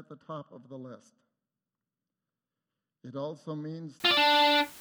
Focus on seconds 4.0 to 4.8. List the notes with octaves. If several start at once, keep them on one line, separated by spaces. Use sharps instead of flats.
F4
D5
D4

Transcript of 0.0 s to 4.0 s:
at the top of the list. It also means